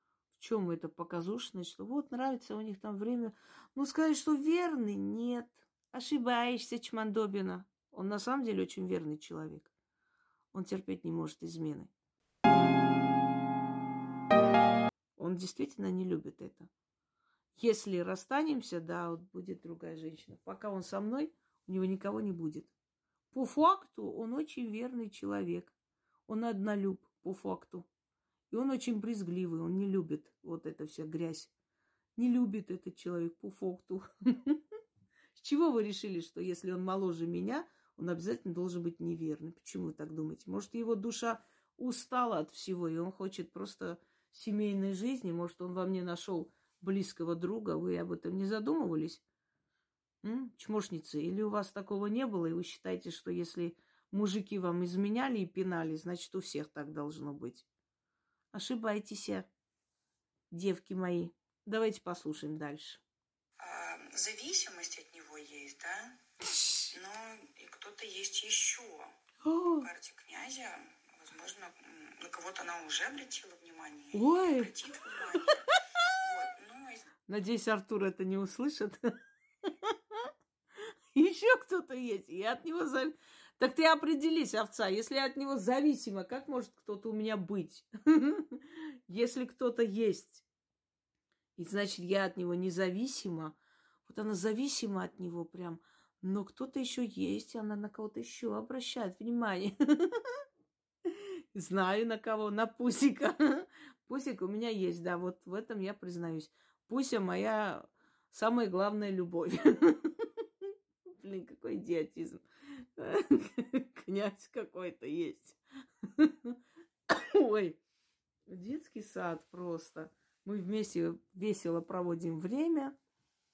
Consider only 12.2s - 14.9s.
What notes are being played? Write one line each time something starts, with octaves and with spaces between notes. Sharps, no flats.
C3 F3 G#3 C#4 F5 G#5
A#2 G3 A#3 D#5 G5
F5 G#5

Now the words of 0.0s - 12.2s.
В чем это показушность, что вот нравится у них там время. Ну, сказать, что верный, нет. Ошибаешься, Чмандобина. Он на самом деле очень верный человек. Он терпеть не может измены.